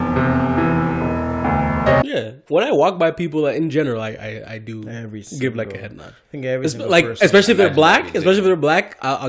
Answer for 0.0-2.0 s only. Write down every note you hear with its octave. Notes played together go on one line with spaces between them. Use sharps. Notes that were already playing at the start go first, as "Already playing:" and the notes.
Already playing: F1 E2
C3
E3
E1
D2
C3 C#5 D#5